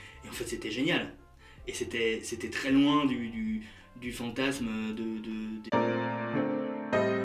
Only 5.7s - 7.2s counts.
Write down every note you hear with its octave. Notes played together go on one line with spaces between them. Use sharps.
A#2 A3 C4 A#4 D5
D3 A3 C4
A2 G3 C4 C5 D#5